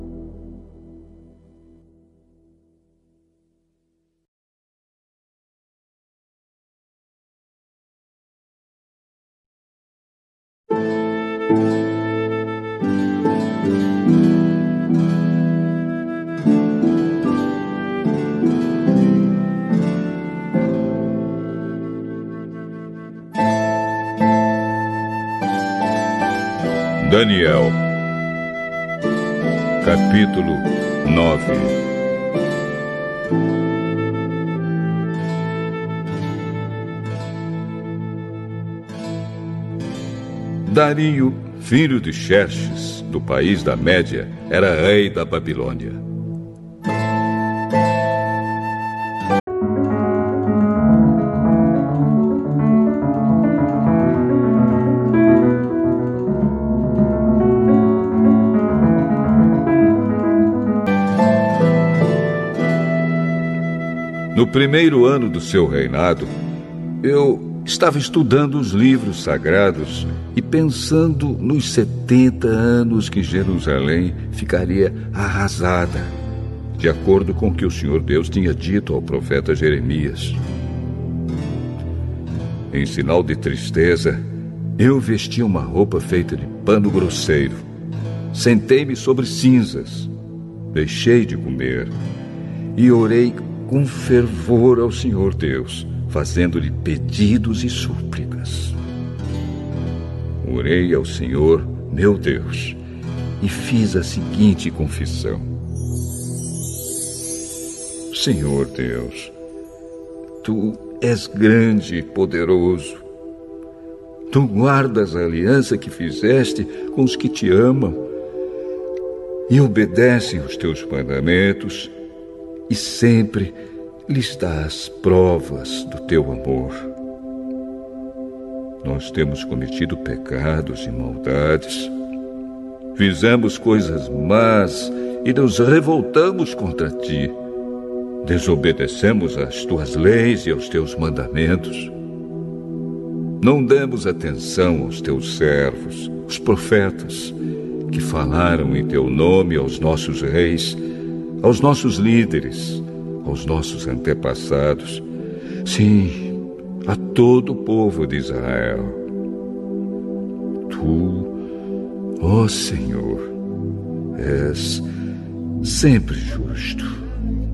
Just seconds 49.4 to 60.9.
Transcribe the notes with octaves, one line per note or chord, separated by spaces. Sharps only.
F#4
G#2
C#4
G#3
F#4
G#2
C#4
G#3
G#3
D2
E3
C#3
G#3
D2
E3
C#3
C#4
D3
A3
F#3
C#4
D3
A3
F#3
D4
C#3
A3
E3
D4
C#3
A3
E3
B2
B2
C#4
A3
B2
B2
C#4
A3
E4
B2
B3
F#3
E4
B2
B3
F#3
C#2
C#2
A3
B2
C#2
C#2
A3
B2
F#4
A2
C#4
F#3
F#4
A2
C#4
F#3
G#3
D2
E3
C#3
G#3
D2
E3
C#3
E4
G#2
B3
G#3
E4
G#2
B3
G#3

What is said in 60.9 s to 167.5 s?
No primeiro ano do seu reinado, eu Estava estudando os livros sagrados e pensando nos 70 anos que Jerusalém ficaria arrasada, de acordo com o que o Senhor Deus tinha dito ao profeta Jeremias. Em sinal de tristeza, Eu vesti uma roupa feita de pano grosseiro. Sentei-me sobre cinzas. Deixei de comer e orei com fervor ao Senhor Deus, fazendo-lhe pedidos e súplicas. Orei ao Senhor, meu Deus, e fiz a seguinte confissão: Senhor Deus, tu és grande e poderoso. Tu guardas a aliança que fizeste com os que te amam e obedecem os teus mandamentos e sempre lhes dás provas do teu amor. Nós temos cometido pecados e maldades, fizemos coisas más e nos revoltamos contra ti. Desobedecemos às tuas leis e aos teus mandamentos. Não demos atenção aos teus servos, os profetas, que falaram em teu nome aos nossos reis, aos nossos líderes, aos nossos antepassados, sim, a todo o povo de Israel. Tu, ó Senhor, és sempre justo.